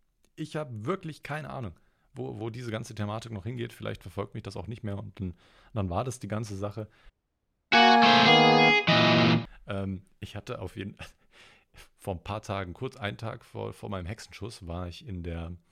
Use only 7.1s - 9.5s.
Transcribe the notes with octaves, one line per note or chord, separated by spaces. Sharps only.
A#3 F#4 F#5 G#5
A3 C5
D#3 A#3 B3 G#4
A#2 E3 D#5